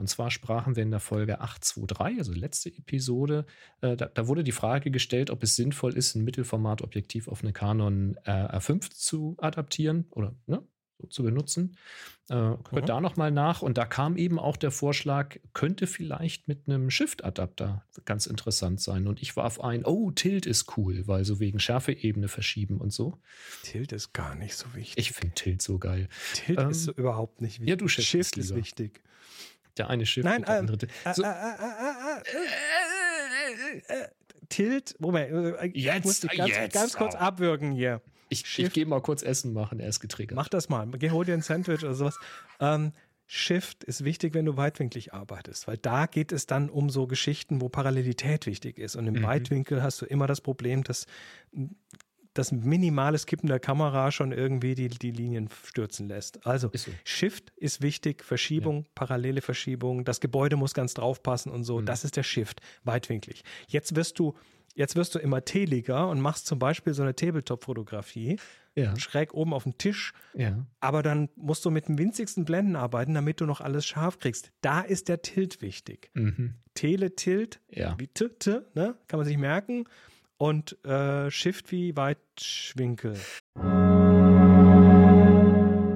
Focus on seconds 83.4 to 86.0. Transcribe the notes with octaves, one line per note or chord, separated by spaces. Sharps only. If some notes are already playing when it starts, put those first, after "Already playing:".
F#2 G#3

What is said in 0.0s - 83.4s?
Und zwar sprachen wir in der Folge 823, also letzte Episode. Äh, da, da wurde die Frage gestellt, ob es sinnvoll ist, ein Mittelformatobjektiv auf eine Canon äh, R5 zu adaptieren oder ne, so zu benutzen. Äh, hört Mhm. da nochmal nach. Und da kam eben auch der Vorschlag, könnte vielleicht mit einem Shift-Adapter ganz interessant sein. Und ich warf ein, oh, Tilt ist cool, weil so wegen Schärfeebene verschieben und so. Tilt ist gar nicht so wichtig. Ich finde Tilt so geil. Tilt ähm, ist so überhaupt nicht wichtig. ja, du Shift Shift ist wichtig. Der eine Shift, Nein, der andere Tilt. Äh, So, äh, äh, äh, äh, äh, Tilt, Moment, äh, ich Jetzt, muss ganz, jetzt ganz kurz abwürgen hier. Ich ich Shift. gehe mal kurz Essen machen, er ist getriggert. Mach das mal. Geh, hol dir ein Sandwich oder sowas. Ähm, Shift ist wichtig, wenn du weitwinklig arbeitest, weil da geht es dann um so Geschichten, wo Parallelität wichtig ist. Und im Mhm. Weitwinkel hast du immer das Problem, dass das minimales Kippen der Kamera schon irgendwie die, die Linien stürzen lässt. Also Ist so. Shift ist wichtig, Verschiebung, parallele Verschiebung, das Gebäude muss ganz drauf passen und Mhm. so. Das ist der Shift, weitwinklig. Jetzt wirst du, jetzt wirst du immer teliger und machst zum Beispiel so eine Tabletop-Fotografie, Ja. schräg oben auf dem Tisch Ja. aber dann musst du mit den winzigsten Blenden arbeiten, damit du noch alles scharf kriegst. Da ist der Tilt wichtig. Mhm. Tele, Tilt, Ja. wie T, T, ne? Kann man sich merken. Und äh, Shift wie Weitwinkel.